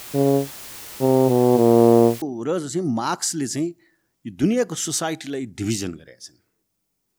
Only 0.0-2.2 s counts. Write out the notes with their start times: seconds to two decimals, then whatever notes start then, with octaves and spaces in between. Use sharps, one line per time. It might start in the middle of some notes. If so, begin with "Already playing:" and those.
0.14 C#3
1.01 C3
1.29 B2
1.57 A#2